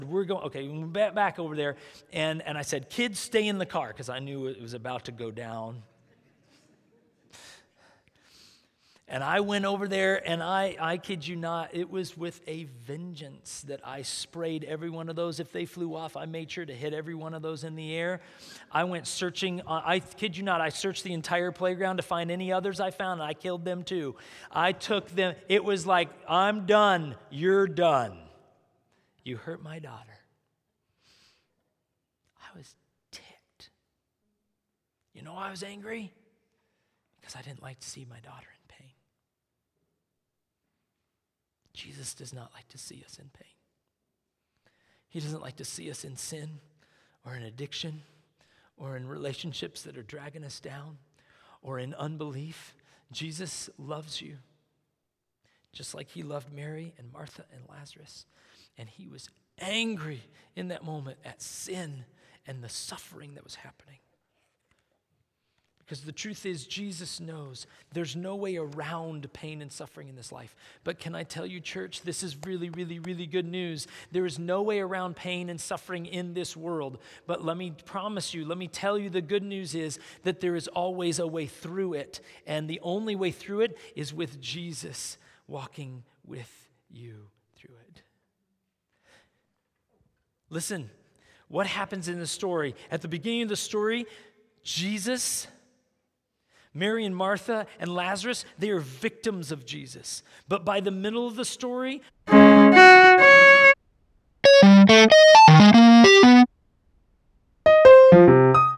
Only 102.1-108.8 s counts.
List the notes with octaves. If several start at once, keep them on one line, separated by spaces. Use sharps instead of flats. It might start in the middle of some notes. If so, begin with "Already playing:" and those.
G#3 C#4
F#4
C#5
C#5
G3
A3
D#5
A5
D#3
G#3
A#3
G4
B3
D#5
C5
F3
C3
D#6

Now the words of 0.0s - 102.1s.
We're going, okay, we back, back over there. And and I said, kids, stay in the car, because I knew it was about to go down. And I went over there, and I, I kid you not, it was with a vengeance that I sprayed every one of those. If they flew off, I made sure to hit every one of those in the air. I went searching, I kid you not, I searched the entire playground to find any others I found, and I killed them too. I took them, it was like, I'm done, you're done. You hurt my daughter. I was ticked. You know I was angry? Because I didn't like to see my daughter Jesus does not like to see us in pain. He doesn't like to see us in sin or in addiction or in relationships that are dragging us down or in unbelief. Jesus loves you just like he loved Mary and Martha and Lazarus. And he was angry in that moment at sin and the suffering that was happening. Because the truth is, Jesus knows there's no way around pain and suffering in this life. But can I tell you, church, this is really, really, really good news. There is no way around pain and suffering in this world. But let me promise you, let me tell you, the good news is that there is always a way through it. And the only way through it is with Jesus walking with you through it. Listen, what happens in the story? At the beginning of the story, Jesus Mary and Martha and Lazarus, they are victims of Jesus. But by the middle of the story,